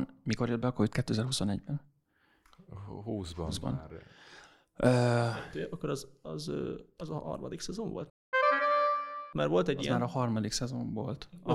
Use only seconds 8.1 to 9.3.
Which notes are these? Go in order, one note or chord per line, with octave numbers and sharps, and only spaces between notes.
C5
D5
C#4
D5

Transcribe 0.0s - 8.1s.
mikor jött be a Covid? 2021-ben? 20-ban, 20-ban. már. Uh, akkor az, az, az a harmadik szezon volt?